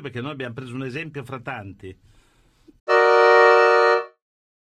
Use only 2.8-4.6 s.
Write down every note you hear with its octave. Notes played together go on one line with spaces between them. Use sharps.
F#4 A#4 D5 D#5 E6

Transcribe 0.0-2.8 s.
Perché noi abbiamo preso un esempio fra tanti.